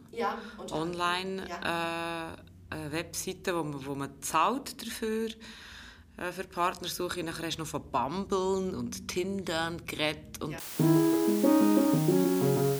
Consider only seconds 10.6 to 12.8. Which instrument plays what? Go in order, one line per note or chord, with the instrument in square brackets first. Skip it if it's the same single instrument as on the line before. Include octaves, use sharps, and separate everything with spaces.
[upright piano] D#3 [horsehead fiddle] E4
[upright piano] G#4
G#4
G#3
[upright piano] C#4 [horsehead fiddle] D#4
[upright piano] G#3
C#4
D#3
[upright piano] F#3 [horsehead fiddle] C#4
[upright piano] F#3
C#3
C#3